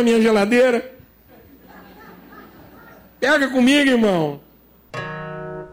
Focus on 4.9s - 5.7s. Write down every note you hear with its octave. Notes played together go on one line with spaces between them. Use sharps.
D#3 F#3